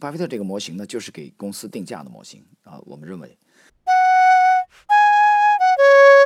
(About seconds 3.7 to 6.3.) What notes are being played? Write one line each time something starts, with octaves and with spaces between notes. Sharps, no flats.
F#5
G#5
F#5
C#5